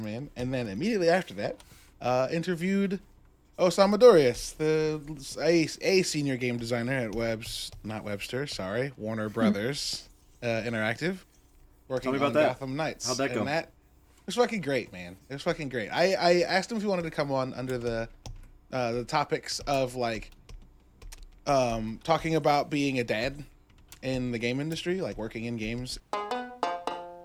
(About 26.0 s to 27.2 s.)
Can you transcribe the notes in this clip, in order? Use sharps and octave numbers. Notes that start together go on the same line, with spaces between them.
G#3
B3
F3
F3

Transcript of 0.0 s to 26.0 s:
Man. And then immediately after that, uh, interviewed Osama Dorias, the a, a senior game designer at Webs, not Webster, sorry, Warner Brothers uh, Interactive, working me about on that. Gotham Knights. How'd that go? And that it was fucking great, man. It was fucking great. I, I asked him if he wanted to come on under the uh, the topics of like um, talking about being a dad in the game industry, like working in games